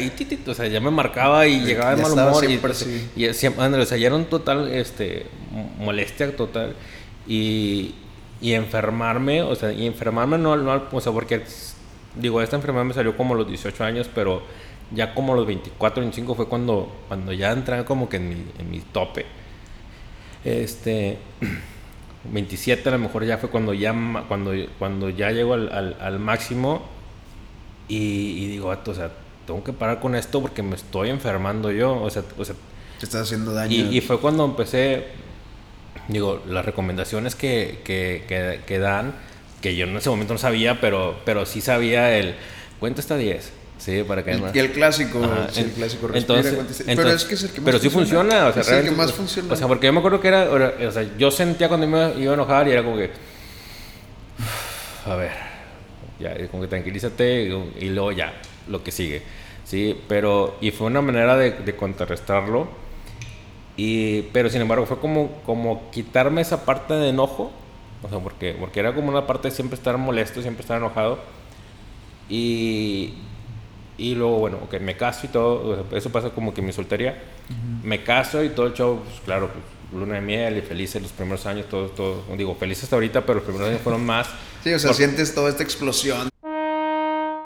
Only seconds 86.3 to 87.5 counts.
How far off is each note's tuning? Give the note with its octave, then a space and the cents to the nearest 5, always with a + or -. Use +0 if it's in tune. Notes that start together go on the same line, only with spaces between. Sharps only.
D#4 +0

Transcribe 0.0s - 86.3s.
y o sea, ya me marcaba y llegaba de mal humor. y, y siempre, o sea, ya era un total, este, molestia total. Y, y enfermarme, o sea, y enfermarme no, no o sea, porque, digo, esta enfermedad me salió como a los 18 años, pero ya como los 24, 25 fue cuando, cuando ya entré como que en mi, en mi tope. Este, 27 a lo mejor ya fue cuando ya, cuando, cuando ya llego al, al, al máximo y, digo, o sea, tengo que parar con esto porque me estoy enfermando yo, o sea, o sea te estás haciendo daño. Y, y fue cuando empecé, digo, las recomendaciones que, que, que, dan, que yo en ese momento no sabía, pero, pero sí sabía el cuenta hasta 10. Sí, para que Y el clásico, sí, el clásico respira, entonces, pero es que es el que más Pero sí funciona, o sea, es el que más funciona. O sea, porque yo me acuerdo que era, o sea, yo sentía cuando me iba a enojar y era como que a ver, ya, como que tranquilízate y, luego ya, lo que sigue. Sí, pero y fue una manera de, de contrarrestarlo y, pero sin embargo fue como, como quitarme esa parte de enojo, o sea, porque, porque era como una parte de siempre estar molesto, siempre estar enojado. Y, y luego, bueno, ok, me caso y todo, eso pasa como que mi soltería. Me caso y todo el show, pues claro, pues, luna de miel y felices los primeros años, todo, todo, digo, felices hasta ahorita, pero los primeros años fueron más. Sí, o sea, sientes toda esta explosión